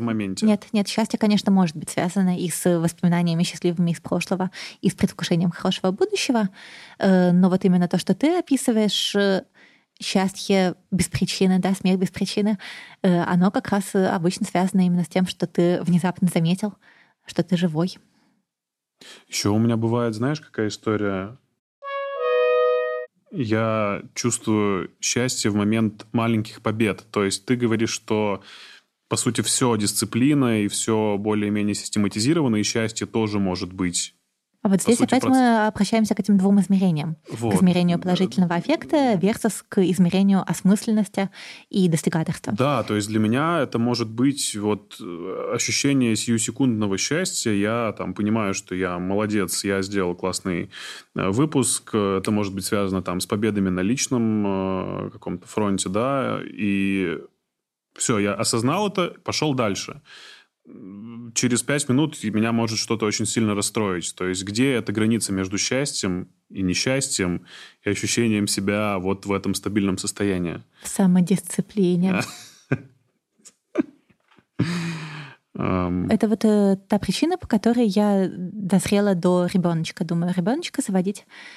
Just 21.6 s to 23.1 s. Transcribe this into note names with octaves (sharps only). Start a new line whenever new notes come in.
C#5
B4 D#5